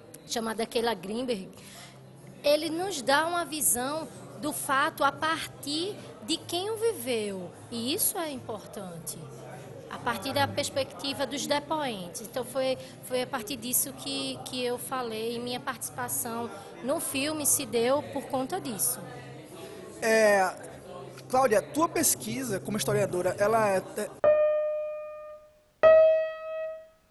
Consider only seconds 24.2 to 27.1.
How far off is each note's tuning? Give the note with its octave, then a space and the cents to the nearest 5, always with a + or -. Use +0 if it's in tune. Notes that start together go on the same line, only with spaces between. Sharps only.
D#5 -45
D#5 +40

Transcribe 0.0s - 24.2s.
chamada Keila Greenberg, ele nos dá uma visão do fato a partir de quem o viveu. E isso é importante. A partir da perspectiva dos depoentes. Então, foi, foi a partir disso que, que eu falei. E minha participação no filme se deu por conta disso. É, Cláudia, tua pesquisa como historiadora, ela é,